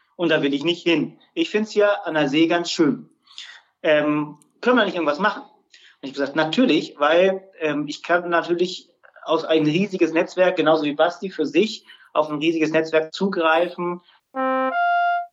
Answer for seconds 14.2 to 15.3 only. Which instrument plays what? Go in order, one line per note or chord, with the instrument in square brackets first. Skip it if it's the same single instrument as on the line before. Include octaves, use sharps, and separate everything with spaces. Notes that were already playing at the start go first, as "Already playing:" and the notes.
[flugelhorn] C4
F5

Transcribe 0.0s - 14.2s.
und da will ich nicht hin. Ich finde es hier an der See ganz schön. Ähm, können wir nicht irgendwas machen? Und ich habe gesagt, natürlich, weil ähm, ich kann natürlich aus ein riesiges Netzwerk, genauso wie Basti für sich, auf ein riesiges Netzwerk zugreifen